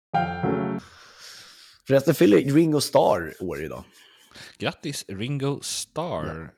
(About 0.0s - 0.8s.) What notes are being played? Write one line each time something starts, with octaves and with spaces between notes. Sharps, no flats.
F2 F5 G5
C#3 F#3 A3 C#4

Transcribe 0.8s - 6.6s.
Förresten fyller Ringo Starr år idag. Grattis Ringo Starr.